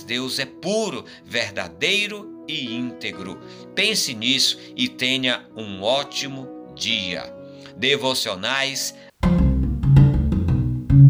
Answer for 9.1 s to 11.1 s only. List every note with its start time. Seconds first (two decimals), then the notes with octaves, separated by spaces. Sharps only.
9.23 F3
9.38 C2
9.63 A#3
9.83 C#3
9.96 D3
10.14 D2
10.32 F2
10.48 B1
10.90 C#3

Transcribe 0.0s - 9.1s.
Deus é puro, verdadeiro e íntegro. Pense nisso e tenha um ótimo dia. Devocionais